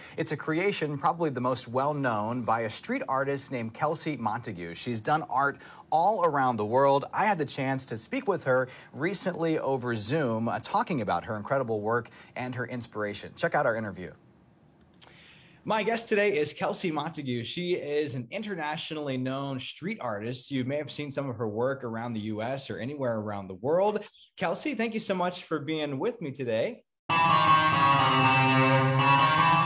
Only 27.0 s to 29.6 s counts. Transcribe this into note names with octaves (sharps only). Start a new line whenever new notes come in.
E3
D#3
D#3
C#3
C3
C3
C#3
D#3
E3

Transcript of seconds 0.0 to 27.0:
It's a creation, probably the most well known, by a street artist named Kelsey Montague. She's done art all around the world. I had the chance to speak with her recently over Zoom, uh, talking about her incredible work and her inspiration. Check out our interview. My guest today is Kelsey Montague. She is an internationally known street artist. You may have seen some of her work around the US or anywhere around the world. Kelsey, thank you so much for being with me today.